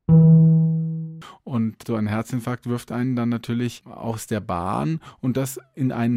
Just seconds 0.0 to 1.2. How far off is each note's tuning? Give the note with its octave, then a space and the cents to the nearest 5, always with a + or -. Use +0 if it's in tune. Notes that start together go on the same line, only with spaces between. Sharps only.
E3 -35